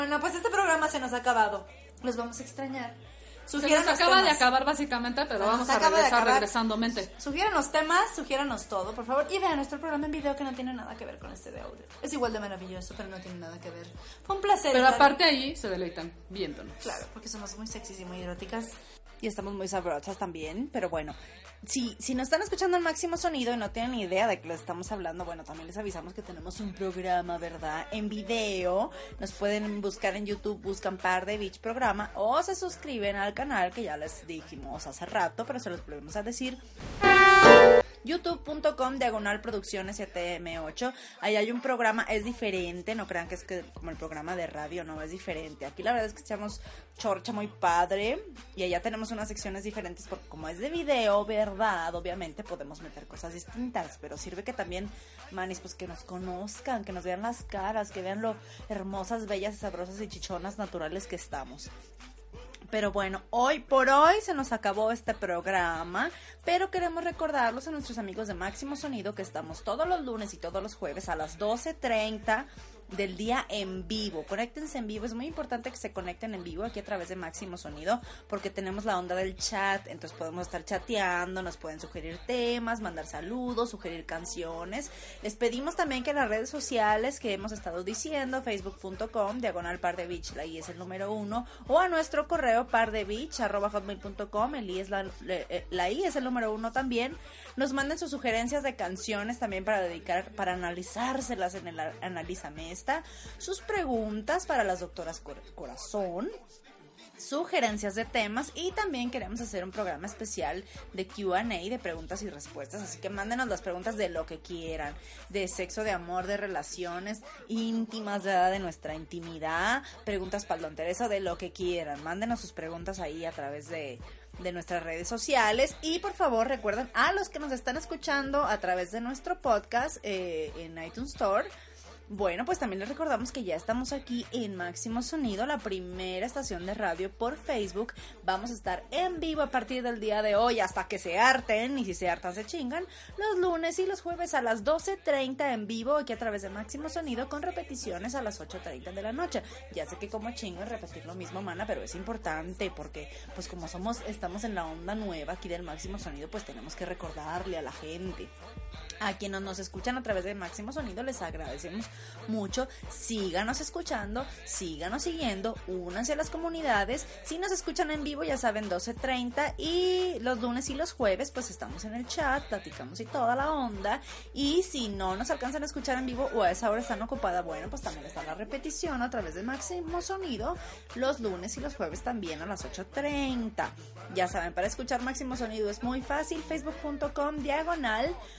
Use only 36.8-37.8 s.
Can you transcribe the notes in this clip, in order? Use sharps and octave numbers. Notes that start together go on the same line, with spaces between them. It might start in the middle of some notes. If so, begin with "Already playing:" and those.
F#4 G4
A#3 F#4 A4 B4 D5 A5